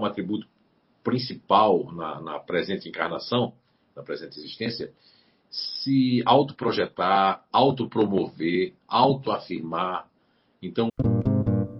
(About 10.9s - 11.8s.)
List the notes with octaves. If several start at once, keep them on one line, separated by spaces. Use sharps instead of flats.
C3
G2 A#2
G#2 C3
G2 A#2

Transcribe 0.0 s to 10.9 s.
atributo principal na, na presente encarnação, na presente existência, se autoprojetar, autopromover, autoafirmar. Então,